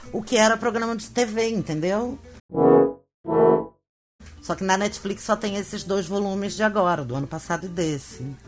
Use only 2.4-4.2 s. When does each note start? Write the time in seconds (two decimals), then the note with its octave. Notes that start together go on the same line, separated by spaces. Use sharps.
2.51 F#1 F#2 C#3 E3 B3
3.26 F#1 F#2 E3 A3 E4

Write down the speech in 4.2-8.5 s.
Só que na Netflix só tem esses dois volumes de agora, do ano passado e desse.